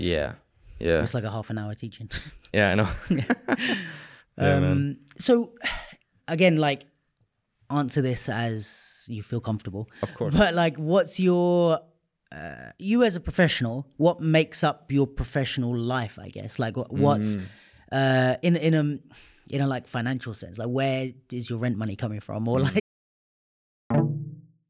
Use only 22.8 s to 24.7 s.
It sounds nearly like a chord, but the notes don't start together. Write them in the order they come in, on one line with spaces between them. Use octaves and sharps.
A#2 D3 E3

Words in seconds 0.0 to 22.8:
Yeah. Yeah. It's like a half an hour teaching. Yeah, I know. Yeah, man. um, so, again, like, answer this as you feel comfortable. Of course. But like, what's your uh, you as a professional? What makes up your professional life? I guess like what's Mm. uh, in in a in a like financial sense like where is your rent money coming from or like